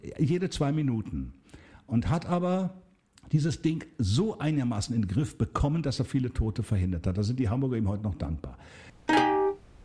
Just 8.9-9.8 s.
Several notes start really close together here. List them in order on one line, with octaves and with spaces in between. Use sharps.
D#4 G#5 G4